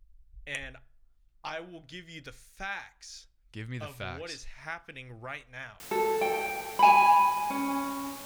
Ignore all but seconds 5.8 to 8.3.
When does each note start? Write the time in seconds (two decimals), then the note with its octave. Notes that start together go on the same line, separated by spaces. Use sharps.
5.91 A4
6.21 G5
6.79 G#5 B5
7.50 C#4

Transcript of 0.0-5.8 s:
and I will give you the facts Give me the of facts. what is happening right now.